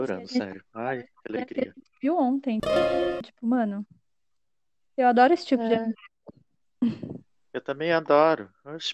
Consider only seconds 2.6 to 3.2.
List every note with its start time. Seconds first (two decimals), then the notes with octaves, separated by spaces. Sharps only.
2.63 D5
2.66 D#5
2.70 C5
2.73 C#4
2.76 F4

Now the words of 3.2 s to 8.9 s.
tipo, mano. Eu adoro esse tipo de. É. Eu também adoro. Oxe,